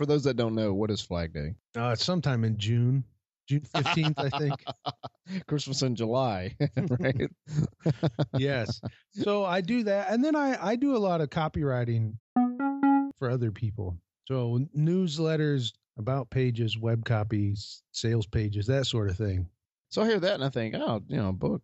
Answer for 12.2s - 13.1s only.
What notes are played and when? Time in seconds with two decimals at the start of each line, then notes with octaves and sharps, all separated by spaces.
12.36 B3
12.60 C#4
12.83 C#4